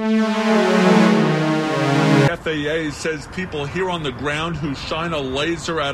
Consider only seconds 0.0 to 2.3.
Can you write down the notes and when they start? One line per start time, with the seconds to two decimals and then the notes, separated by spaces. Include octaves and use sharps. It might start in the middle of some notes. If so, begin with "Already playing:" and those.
Already playing: A3
0.18 G#3
0.46 F#3
0.75 E3
1.03 D#3
1.60 C#3
1.89 G#3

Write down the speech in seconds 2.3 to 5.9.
FAA says people here on the ground who shine a laser at